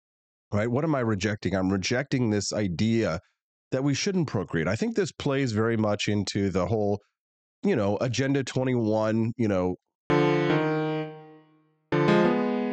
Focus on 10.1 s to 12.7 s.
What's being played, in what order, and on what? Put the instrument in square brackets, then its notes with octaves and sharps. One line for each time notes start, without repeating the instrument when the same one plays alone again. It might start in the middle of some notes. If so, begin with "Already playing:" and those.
Already playing: [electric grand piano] D3 F3
D#3
D3 F3
F3 G#3
G#3 B3